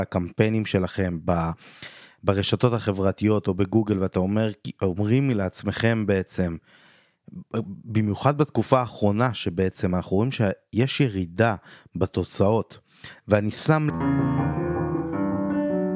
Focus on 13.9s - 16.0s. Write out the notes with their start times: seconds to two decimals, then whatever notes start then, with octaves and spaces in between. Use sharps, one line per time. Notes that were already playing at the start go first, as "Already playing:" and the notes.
Already playing: E2
14.00 C#3
14.19 E2
14.38 D#2
14.57 F3
14.76 D#2
14.95 E3
15.13 G2
15.32 G2
15.50 D4
15.69 F#3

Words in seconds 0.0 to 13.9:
הקמפיינים שלכם ב, ברשתות החברתיות או בגוגל ואתה אומר אומרים לעצמכם בעצם במיוחד בתקופה האחרונה שבעצם אנחנו רואים שיש ירידה בתוצאות ואני שם